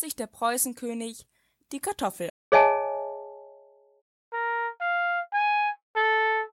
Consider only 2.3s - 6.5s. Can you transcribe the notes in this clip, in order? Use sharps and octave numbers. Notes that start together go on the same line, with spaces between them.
G#4 C#5 D#5 E5 G#5 A5
A#4
F5
G#5
A4